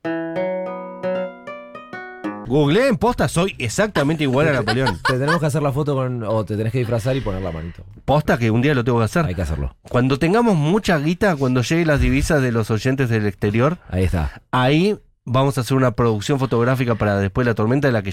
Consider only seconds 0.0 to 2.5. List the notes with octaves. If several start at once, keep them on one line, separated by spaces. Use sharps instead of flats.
E3
F#3
B3
F#3
F5
D5
D#5
F#4
G#2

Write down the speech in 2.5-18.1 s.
Google en posta, soy exactamente igual a Napoleón. te tenemos que hacer la foto con, o te tenés que disfrazar y poner la manito. Posta que un día lo tengo que hacer. Hay que hacerlo. Cuando tengamos mucha guita, cuando lleguen las divisas de los oyentes del exterior, Ahí está. ahí vamos a hacer una producción fotográfica para después de la tormenta de la que